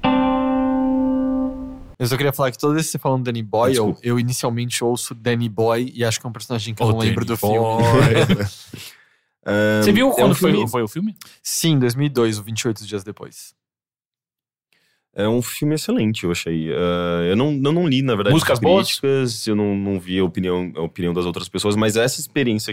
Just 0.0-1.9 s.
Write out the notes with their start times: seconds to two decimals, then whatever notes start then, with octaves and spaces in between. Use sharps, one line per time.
0.04 C4 D4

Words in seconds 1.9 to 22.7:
Eu só queria falar que toda vez que você falando Danny Boyle, Desculpa. eu inicialmente ouço Danny Boy e acho que é um personagem que eu não lembro Danny do filme. Boy. Você viu é quando um foi, filme- foi o filme? Sim, 2002, o 28 dias depois. É um filme excelente, eu achei. Ah, eu, não, eu não li, na verdade, Músicas as boas? críticas, eu não, não vi a opinião, a opinião das outras pessoas, mas essa experiência